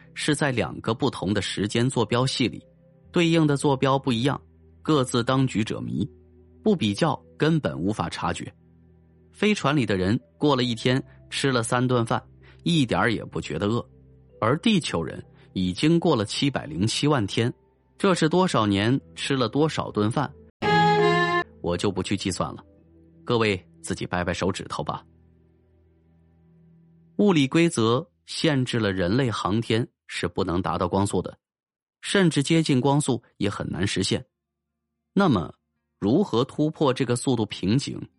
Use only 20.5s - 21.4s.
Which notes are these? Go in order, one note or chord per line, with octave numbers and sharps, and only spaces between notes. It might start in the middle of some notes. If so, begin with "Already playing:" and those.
E3 G#4
F4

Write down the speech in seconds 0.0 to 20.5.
是在两个不同的时间坐标系里，对应的坐标不一样，各自当局者迷，不比较根本无法察觉。飞船里的人过了一天吃了三顿饭，一点也不觉得饿，而地球人已经过了七百零七万天，这是多少年吃了多少顿饭，